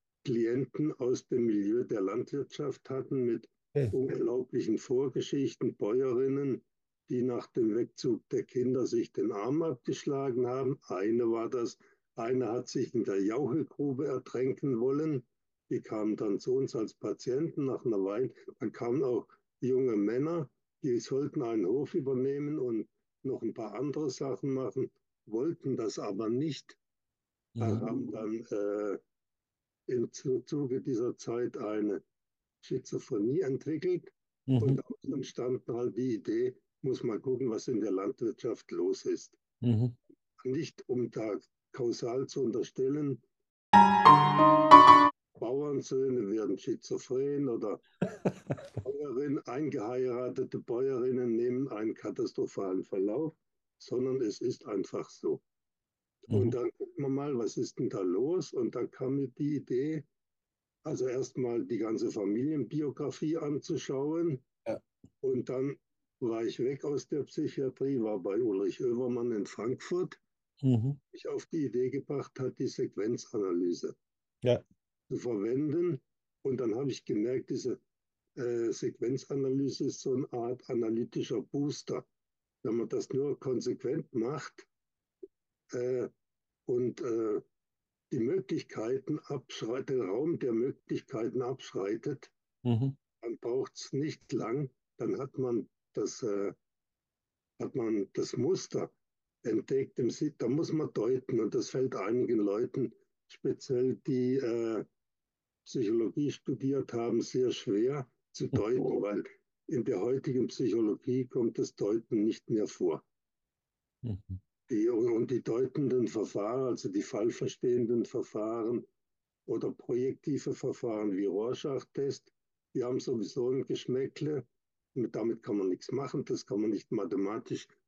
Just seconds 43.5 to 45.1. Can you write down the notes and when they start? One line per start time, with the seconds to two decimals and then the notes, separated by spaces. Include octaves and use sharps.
43.73 G3 G#5 A#5
44.05 D3 A#5 C6
44.38 D#4
44.71 D4 B5 C#6
44.87 B5 C#6